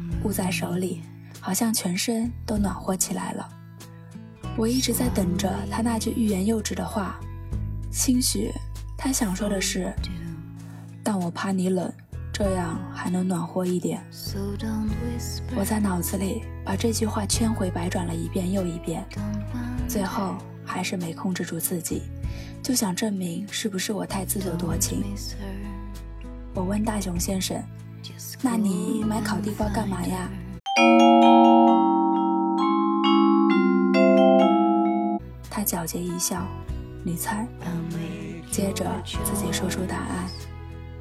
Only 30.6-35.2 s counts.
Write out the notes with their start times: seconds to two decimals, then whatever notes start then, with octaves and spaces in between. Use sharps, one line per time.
30.66 G5
30.76 A#3 E4 C#5 F5
31.00 F5 G#5
31.22 A#3 E4 G5 A#5
31.44 F5 G#5
31.67 G3 C#4 E4 G5 A#5
32.13 G3 C#4 E4
32.58 G#3 C#4 E4 G#5 C6
33.04 G#3 C#4 E4
33.50 G3 C4 F4
33.94 G3 C4 F4 C5 E5
34.17 E5 G5
34.39 G#3 E4 F5 G#5
34.85 G#3 E4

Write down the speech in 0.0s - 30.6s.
捂在手里，好像全身都暖和起来了。我一直在等着他那句欲言又止的话，兴许他想说的是：“但我怕你冷。”这样还能暖和一点。我在脑子里把这句话千回百转了一遍又一遍，最后还是没控制住自己，就想证明是不是我太自作多情。我问大熊先生：“那你买烤地瓜干嘛呀？”